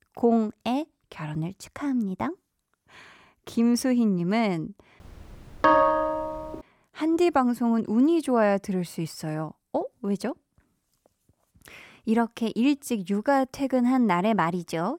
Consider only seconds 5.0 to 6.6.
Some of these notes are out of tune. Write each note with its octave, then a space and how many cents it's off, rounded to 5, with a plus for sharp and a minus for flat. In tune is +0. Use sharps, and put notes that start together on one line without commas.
D#4 +0 C#5 +0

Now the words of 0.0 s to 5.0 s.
공의 결혼을 축하합니다. 김수희님은